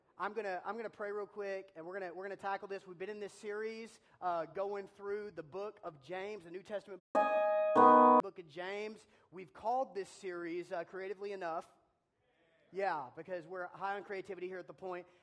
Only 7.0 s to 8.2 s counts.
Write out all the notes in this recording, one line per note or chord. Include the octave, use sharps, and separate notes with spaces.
D#5 G#5
D#3 B3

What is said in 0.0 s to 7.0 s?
I'm gonna I'm gonna pray real quick, and we're gonna we're gonna tackle this. We've been in this series uh, going through the book of James, the New Testament